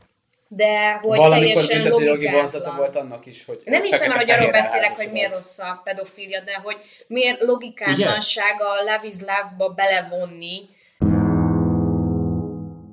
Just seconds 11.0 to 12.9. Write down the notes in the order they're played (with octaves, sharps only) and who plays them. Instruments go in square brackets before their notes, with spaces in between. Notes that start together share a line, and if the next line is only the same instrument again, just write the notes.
[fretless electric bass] E2 G#2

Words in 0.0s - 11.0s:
De hogy Valamikor teljesen büntetőjogi vonzata logikátlan. volt annak is, hogy Nem hiszem el, hogy arról beszélek, hogy miért rossz a pedofília, de hogy miért logikátlanság a Love is Love-ba belevonni